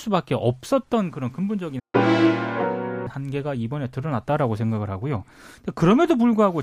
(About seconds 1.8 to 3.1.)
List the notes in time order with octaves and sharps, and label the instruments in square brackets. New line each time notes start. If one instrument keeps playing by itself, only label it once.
[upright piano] A#2 G3 C#4 G4 B4 [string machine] E4
[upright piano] F#3 B3 F#4 A#4 C#5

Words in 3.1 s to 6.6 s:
한계가 이번에 드러났다라고 생각을 하고요. 그럼에도 불구하고